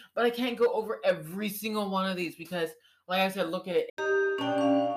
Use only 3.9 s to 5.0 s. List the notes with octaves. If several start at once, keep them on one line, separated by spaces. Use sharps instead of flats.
D#4 G4
B2 C#4 D4 G5
F5 C#6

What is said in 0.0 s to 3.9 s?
But I can't go over every single one of these because, like I said, look at it.